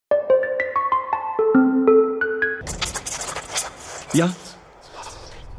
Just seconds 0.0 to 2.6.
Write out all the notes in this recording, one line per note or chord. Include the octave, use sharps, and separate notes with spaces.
D5
C5
A6
B6
C#6
C6
A5
A4
C4
A4
F#6
G#6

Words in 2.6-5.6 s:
Ja.